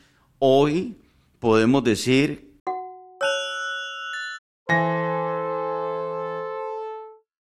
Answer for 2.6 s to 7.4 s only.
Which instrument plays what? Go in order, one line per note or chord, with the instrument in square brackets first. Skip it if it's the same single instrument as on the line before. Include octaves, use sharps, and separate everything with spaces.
[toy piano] F#4 F#5
[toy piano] C#5 A5 [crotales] E6 F#6 F7
[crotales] A6
[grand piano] E3 A#6 [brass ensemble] A4 [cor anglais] C5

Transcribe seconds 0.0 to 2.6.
hoy podemos decir